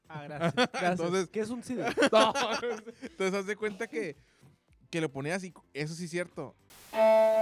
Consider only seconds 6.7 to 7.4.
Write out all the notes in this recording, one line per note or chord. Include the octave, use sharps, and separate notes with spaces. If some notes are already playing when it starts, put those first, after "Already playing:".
A3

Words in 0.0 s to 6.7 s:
Ah, gracias. gracias. Entonces- ¿Qué es un CD? No. Entonces, haz de cuenta que, que lo ponías y eso sí es cierto.